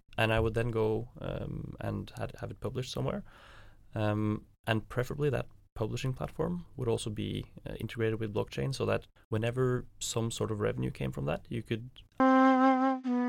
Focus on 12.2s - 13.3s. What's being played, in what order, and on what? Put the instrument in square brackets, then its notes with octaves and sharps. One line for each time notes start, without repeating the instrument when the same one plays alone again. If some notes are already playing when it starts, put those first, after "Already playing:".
Already playing: [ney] C4
C4
B3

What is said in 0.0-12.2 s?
And I would then go um, and had, have it published somewhere. Um, and preferably that publishing platform would also be uh, integrated with blockchain so that whenever some sort of revenue came from that, you could,